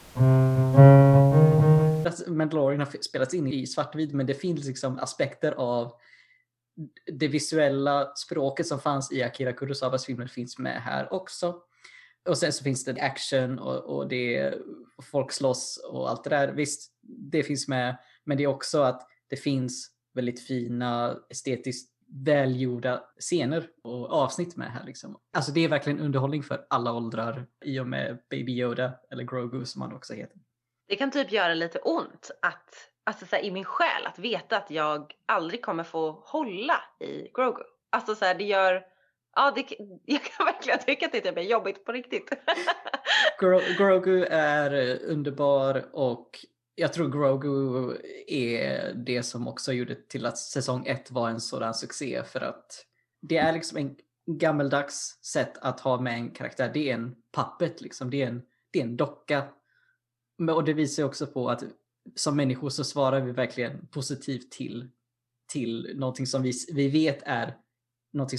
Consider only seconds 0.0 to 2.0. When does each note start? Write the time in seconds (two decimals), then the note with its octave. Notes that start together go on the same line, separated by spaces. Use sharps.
0.18 C3
0.75 C#3
1.32 D#3
1.60 D#3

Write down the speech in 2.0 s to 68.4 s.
att Mandalorian har spelats in i svartvit, men det finns liksom aspekter av det visuella språket som fanns i Akira Kurosawas filmer finns med här också. Och sen så finns det action och, och det folk slåss och allt det där. Visst, det finns med, men det är också att det finns väldigt fina, estetiskt välgjorda scener och avsnitt med här. Liksom. Alltså det är verkligen underhållning för alla åldrar i och med Baby Yoda, eller Grogu som han också heter. Det kan typ göra lite ont att, alltså så här, i min själ att veta att jag aldrig kommer få hålla i Grogu. Alltså så här, det gör, ja det, jag kan verkligen tycka att det typ är jobbigt på riktigt. Grogu är underbar och jag tror Grogu är det som också gjorde till att säsong ett var en sådan succé för att det är liksom en gammeldags sätt att ha med en karaktär. Det är en pappet liksom. Det är en, det är en docka. Och det visar också på att som människor så svarar vi verkligen positivt till, till någonting som vi, vi vet är någonting